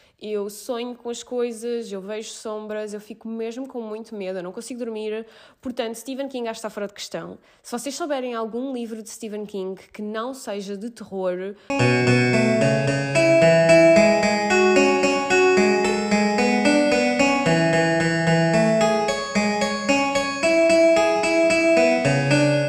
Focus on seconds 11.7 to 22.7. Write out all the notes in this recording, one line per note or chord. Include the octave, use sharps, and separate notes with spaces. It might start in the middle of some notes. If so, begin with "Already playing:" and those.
Already playing: C#4
B2
B2
A3
C#3
C#3
E4
E3
E4
G#3
G#3
F#4
C#4
C#4
F#4
G#3
A4
G#3
B3
D4
B3
C#4
E3
E3
E3
E3
A3
G#4
C#5
G#3
C#5
C#4
C#5
E4
E4
G#4
E4
E4
B3
C#3
D4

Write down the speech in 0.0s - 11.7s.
Eu sonho com as coisas, eu vejo sombras, eu fico mesmo com muito medo, eu não consigo dormir. Portanto, Stephen King acho que está fora de questão. Se vocês souberem algum livro de Stephen King que não seja de terror